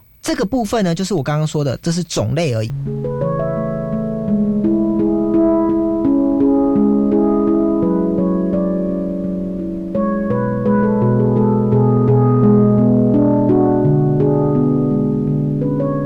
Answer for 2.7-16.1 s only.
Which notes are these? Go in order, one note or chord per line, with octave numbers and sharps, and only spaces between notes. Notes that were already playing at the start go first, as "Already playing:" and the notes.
Already playing: C#3
A3 G#4
B4
E3 C#5
E5
A3
A3
G#3
E4
E4 G#4
E4
E4
C#4
C#4 G#4
G#3
E4 G#4
E4
F#3 B4
F#3 C#5
F#3 D5
C#4
F#3
E4
G#3 C#5
B2 B4
G#3 B4
A4
B2 F#4
G#4
G#3 A4
B2 G#4
B2 G#4
G#3
B3
D4
D4 F#4
D3
D4 G#4
B3
G#3
D3
C#4 B4
C#5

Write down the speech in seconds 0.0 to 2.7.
这个部分呢，就是我刚刚说的，这是种类而已。